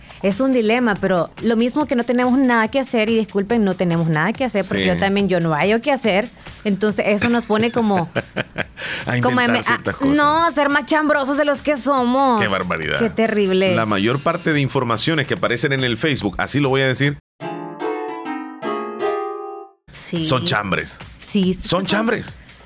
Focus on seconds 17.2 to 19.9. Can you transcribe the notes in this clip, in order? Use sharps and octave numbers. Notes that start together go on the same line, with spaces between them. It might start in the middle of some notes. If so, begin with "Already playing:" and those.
D3 E3 F3 G#3
D#4 F4 F#4 A4 B4
E4
C4 D#4
A3 A#3 C#4 F4 F#4 G#4
F4 G4 G#4 D#5 F5 G5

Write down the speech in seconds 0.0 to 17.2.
es un dilema, pero lo mismo que no tenemos nada que hacer y disculpen, no tenemos nada que hacer porque yo también yo no hay que hacer. Entonces, eso nos pone como a como a, No, ser más chambrosos de los que somos. Qué barbaridad. Qué terrible. La mayor parte de informaciones que aparecen en el Facebook, así lo voy a decir,